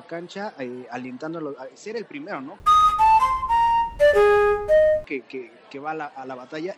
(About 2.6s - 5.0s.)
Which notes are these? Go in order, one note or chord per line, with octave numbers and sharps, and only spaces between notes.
D#6
A5
C6
A#5
D5
G#4
D#5